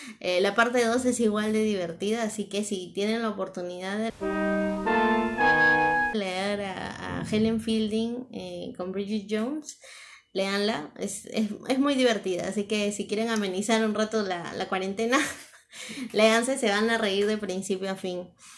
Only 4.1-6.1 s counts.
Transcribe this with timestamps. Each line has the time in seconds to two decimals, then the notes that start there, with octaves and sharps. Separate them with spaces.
4.22 G3 D#4
4.86 A3 A#3 F4 A4 A5
5.38 D#3 B3 G#5